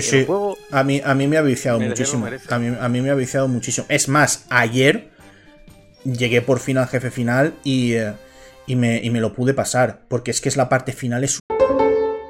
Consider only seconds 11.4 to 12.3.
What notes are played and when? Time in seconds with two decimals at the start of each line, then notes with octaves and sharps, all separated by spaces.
11.50 A4
11.60 C5
11.69 C#4
11.79 A4